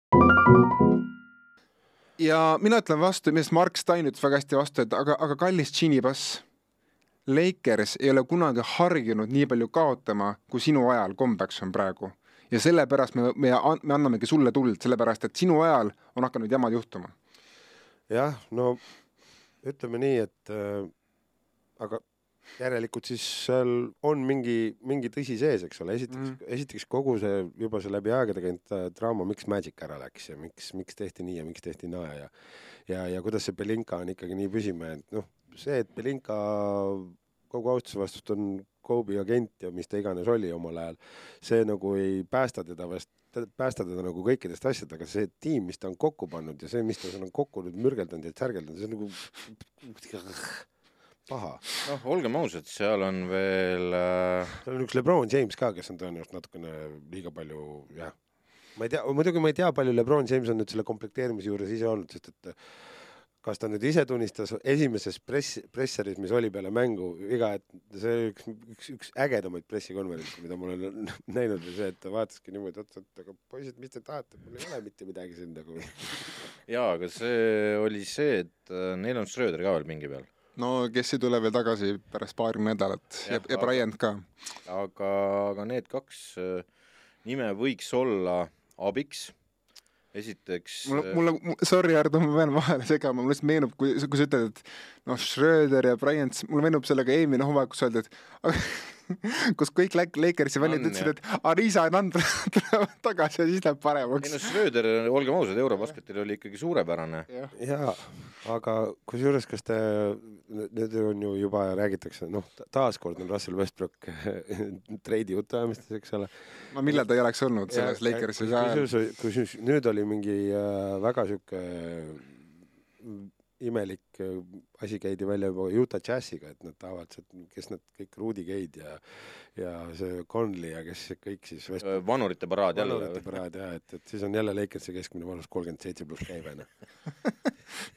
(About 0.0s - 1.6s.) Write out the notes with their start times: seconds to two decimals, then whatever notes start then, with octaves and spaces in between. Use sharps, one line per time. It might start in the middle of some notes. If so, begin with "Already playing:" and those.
0.12 F2 F3 G#3 B3 B5
0.21 D6
0.29 F6
0.37 D6
0.46 B2 F#3 A#3 B5
0.55 D6
0.63 A#5
0.71 B5
0.79 F3 G#3 B3